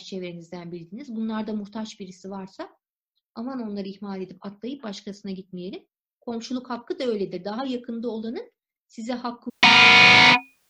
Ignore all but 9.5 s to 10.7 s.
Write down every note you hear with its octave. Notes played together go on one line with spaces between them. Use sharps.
B3 A#4